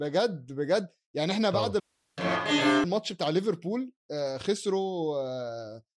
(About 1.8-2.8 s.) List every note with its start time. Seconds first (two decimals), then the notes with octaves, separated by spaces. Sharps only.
2.18 F2 A2
2.46 G#3 D4
2.58 C3 D4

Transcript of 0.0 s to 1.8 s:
بجد بجد. يعني إحنا بعد آه.